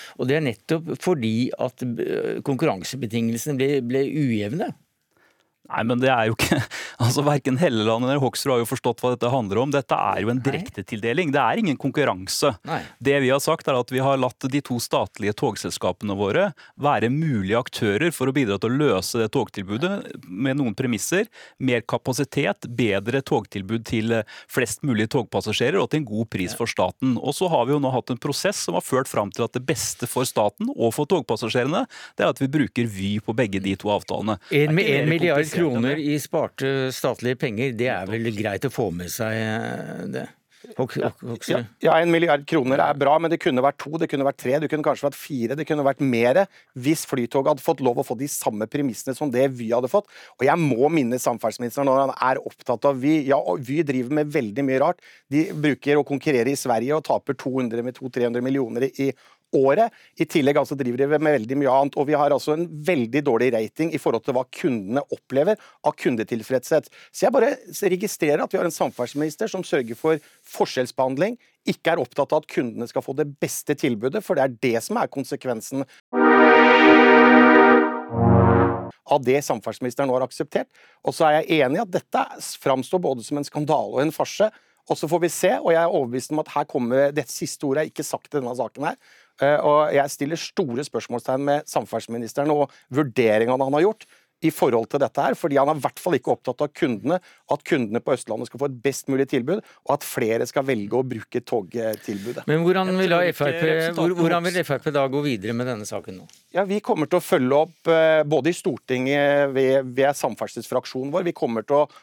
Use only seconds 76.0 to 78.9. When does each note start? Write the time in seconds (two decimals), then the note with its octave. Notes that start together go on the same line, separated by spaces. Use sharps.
76.12 B3 D#4 G4 A#4
78.08 F#2 A#2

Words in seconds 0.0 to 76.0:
Og det er nettopp fordi at eh, konkurransebetingelsene ble, ble ujevne. Nei, men det er jo ikke Altså Verken Helleland eller Hoksrud har jo forstått hva dette handler om. Dette er jo en direktetildeling. Det er ingen konkurranse. Nei. Det vi har sagt er at vi har latt de to statlige togselskapene våre være mulige aktører for å bidra til å løse det togtilbudet med noen premisser. Mer kapasitet, bedre togtilbud til flest mulig togpassasjerer og til en god pris for staten. Og så har vi jo nå hatt en prosess som har ført fram til at det beste for staten og for togpassasjerene, det er at vi bruker Vy på begge de to avtalene. En, en milliard kroner i sparte statlige penger, det er vel greit å få med seg eh, det? Ja, ja, en milliard kroner er bra, men det kunne vært to, det kunne vært tre, det kunne kanskje vært fire, det kunne vært mere hvis Flytoget hadde fått lov å få de samme premissene som det Vy hadde fått. Og jeg må minne samferdselsministeren når han er opptatt av Vy. Ja, Vy driver med veldig mye rart. De bruker å konkurrere i Sverige og taper 200 med 200-300 millioner i året. I tillegg altså driver de med veldig mye annet. Og vi har altså en veldig dårlig rating i forhold til hva kundene opplever av kundetilfredshet. Så jeg bare registrerer at vi har en samferdselsminister som sørger for forskjellsbehandling, ikke er opptatt av at kundene skal få det beste tilbudet, for det er det som er konsekvensen